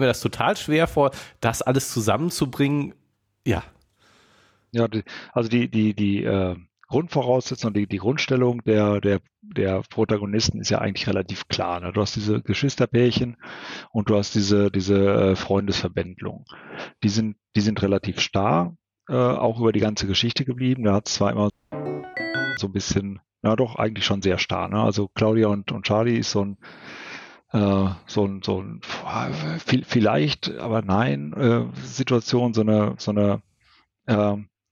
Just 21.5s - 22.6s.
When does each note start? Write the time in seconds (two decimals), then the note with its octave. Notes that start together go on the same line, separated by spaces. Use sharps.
21.72 D3 C4 D#4
21.86 F#4
22.04 F#5
22.17 E4 C#5 B6
22.34 C3 C#4 F#6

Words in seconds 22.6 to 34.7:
so ein bisschen, na doch, eigentlich schon sehr starr. Ne? Also Claudia und, und Charlie ist so ein äh, so ein, so ein vielleicht, aber nein, äh, Situation, so eine, so eine äh,